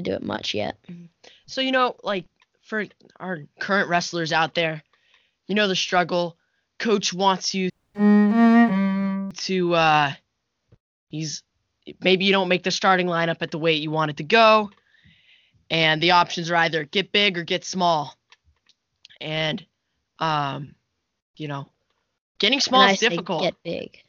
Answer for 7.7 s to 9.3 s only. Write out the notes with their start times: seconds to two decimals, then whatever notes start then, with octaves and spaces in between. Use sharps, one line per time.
7.97 G#3
8.35 A#3
8.72 G3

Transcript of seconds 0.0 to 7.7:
do it much yet. So you know, like for our current wrestlers out there, you know the struggle. Coach wants you